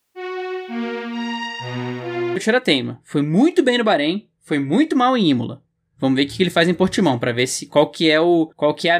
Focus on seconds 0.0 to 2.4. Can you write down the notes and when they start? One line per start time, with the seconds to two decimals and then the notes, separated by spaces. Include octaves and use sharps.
0.14 F#4
0.68 A#3
1.11 A#5
1.59 B2
2.01 F4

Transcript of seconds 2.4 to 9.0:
o tirateima. Foi muito bem no Bahrein, foi muito mal em Imola. Vamos ver o que ele faz em Portimão, para ver se qual que é o qual que é a